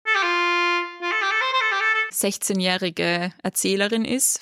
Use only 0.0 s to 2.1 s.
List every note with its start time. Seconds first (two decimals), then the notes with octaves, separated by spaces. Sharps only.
0.07 A4
0.15 G4
0.23 F4
1.02 F4
1.12 A4
1.22 G4
1.31 A4
1.41 C5
1.53 C5
1.61 A4
1.72 G4
1.81 A4
1.94 A4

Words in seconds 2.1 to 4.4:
16-jährige Erzählerin ist,